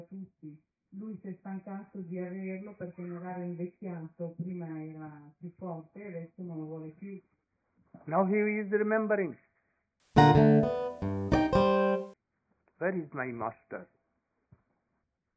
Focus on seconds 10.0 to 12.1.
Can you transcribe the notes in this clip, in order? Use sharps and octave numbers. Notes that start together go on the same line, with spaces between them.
A#2 D3 F4 F#5 A#5
D3 A3
B3
G2
D#4 D5 G5
G3 C5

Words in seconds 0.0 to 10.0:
tutti. Lui si è stancato di averlo perché magari è invecchiato, prima era più forte e adesso non lo vuole più. Now he is remembering,